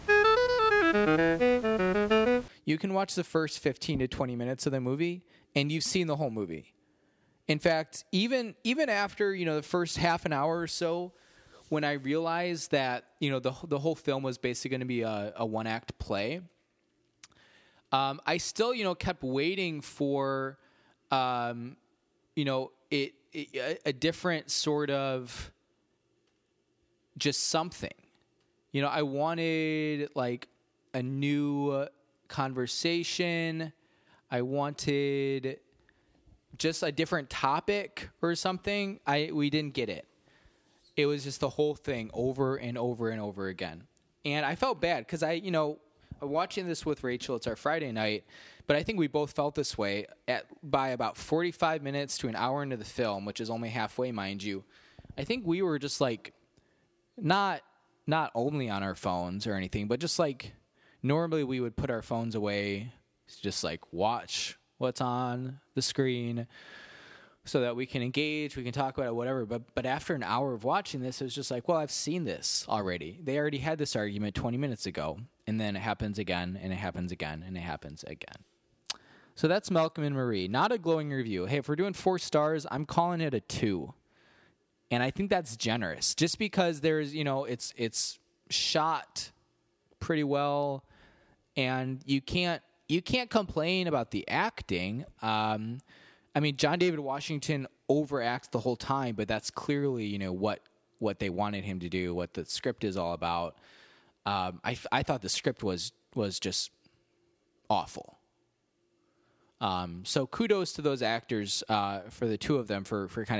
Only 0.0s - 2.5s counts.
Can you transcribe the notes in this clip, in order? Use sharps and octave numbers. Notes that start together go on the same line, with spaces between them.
G#4
A4
B4
B4
A4
G#4
E4
G#3
D#3
E3
B3
A3
F#3
G#3
A3
B3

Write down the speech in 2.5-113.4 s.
You can watch the first 15 to 20 minutes of the movie, and you've seen the whole movie. In fact, even even after you know the first half an hour or so, when I realized that you know the the whole film was basically going to be a, a one act play, um, I still you know kept waiting for, um, you know it, it a, different sort of just something. You know, I wanted like a new conversation. I wanted just a different topic or something. I we didn't get it. It was just the whole thing over and over and over again. And I felt bad cuz I, you know, Uh, watching this with Rachel, it's our Friday night, but I think we both felt this way at by about 45 minutes to an hour into the film, which is only halfway, mind you. I think we were just like not not only on our phones or anything, but just like normally we would put our phones away, just like watch what's on the screen so that we can engage, we can talk about it, whatever. But but after an hour of watching this, it was just like, well, I've seen this already. They already had this argument 20 minutes ago, and then it happens again, and it happens again, and it happens again. So that's Malcolm and Marie. Not a glowing review. Hey, if we're doing four stars, I'm calling it a two and I think that's generous. Just because there's, you know, it's it's shot pretty well, and you can't you can't complain about the acting. Um, I mean, John David Washington overacts the whole time, but that's clearly you know what what they wanted him to do, what the script is all about. Um, I I thought the script was was just awful. Um, so kudos to those actors uh, for the two of them for for kind